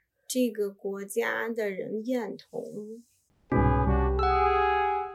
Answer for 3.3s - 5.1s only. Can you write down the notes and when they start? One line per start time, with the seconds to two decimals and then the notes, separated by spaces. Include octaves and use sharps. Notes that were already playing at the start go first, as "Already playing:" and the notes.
3.52 C2 G#2 B2 C#4 G#4 B4
3.87 C2 D4 F#4 G4
4.19 G#4 F#5 E6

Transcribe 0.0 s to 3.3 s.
这个国家的人厌童